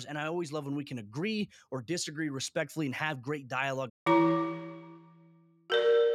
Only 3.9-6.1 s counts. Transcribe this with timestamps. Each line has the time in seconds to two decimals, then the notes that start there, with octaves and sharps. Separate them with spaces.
4.06 E3 E4 A#5
5.70 F#4 A#4 D5